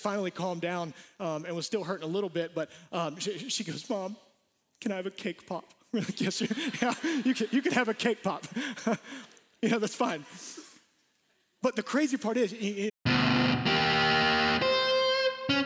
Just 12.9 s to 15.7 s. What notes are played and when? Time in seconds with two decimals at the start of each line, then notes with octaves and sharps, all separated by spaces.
13.06 D2 B2
13.66 A#3 G4
14.62 C5
15.49 C#4